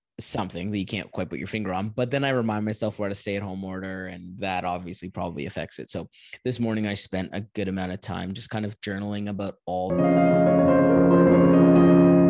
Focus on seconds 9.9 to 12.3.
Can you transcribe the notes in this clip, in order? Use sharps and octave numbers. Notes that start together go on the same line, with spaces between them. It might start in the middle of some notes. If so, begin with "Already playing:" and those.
Already playing: F2 C#5
C#3 D#5
F5
F3 F5
D#5
C#3
C#3 C#5
C#5
F2
C5
C#3
A#4
F2
F3 C5
F2 C5
C#5
C#3
D#5
F3
F2 D#5
C#3